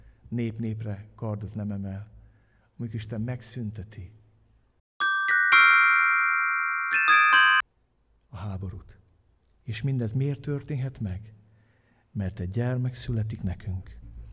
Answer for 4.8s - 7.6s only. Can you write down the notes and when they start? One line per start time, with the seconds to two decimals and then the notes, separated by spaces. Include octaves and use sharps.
5.00 D6 G6
5.28 F#6 G6 A#6 B6
5.52 C#6 E6 F6 G6 C7 D7
6.91 G6 A6 D#7 E7
7.08 D#6 G#6 A6 D7
7.33 C6 G6 G#6 F#7